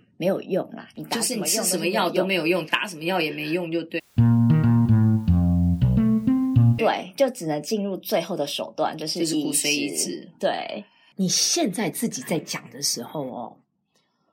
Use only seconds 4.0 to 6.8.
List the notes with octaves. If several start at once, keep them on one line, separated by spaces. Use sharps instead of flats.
A#2
D#3
A#2
A2
F2
B1
A3
C4
A#2